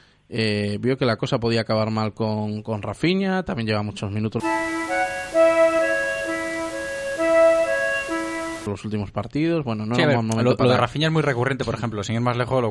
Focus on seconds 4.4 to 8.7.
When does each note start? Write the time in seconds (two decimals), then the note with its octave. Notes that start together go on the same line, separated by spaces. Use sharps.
4.41 E4 A5
4.88 C#5 F#5
5.34 E4 E5
5.80 C#5
6.26 E4
6.72 C#5
7.18 E4 E5
7.64 C#5
8.09 E4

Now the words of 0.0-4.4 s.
eh, vio que la cosa podía acabar mal con, con Rafinha, también lleva muchos minutos